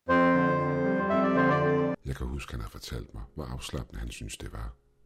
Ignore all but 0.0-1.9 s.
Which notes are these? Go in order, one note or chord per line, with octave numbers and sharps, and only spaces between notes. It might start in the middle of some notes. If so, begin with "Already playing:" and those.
F2 C5
D3
F2
G3
F2 E5
D5
D3 C5
D5
F2